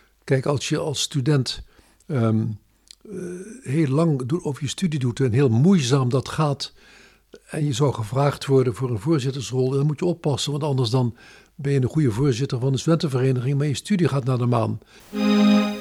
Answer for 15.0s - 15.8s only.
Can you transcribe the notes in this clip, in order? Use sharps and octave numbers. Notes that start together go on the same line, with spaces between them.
G#3 C4 D#6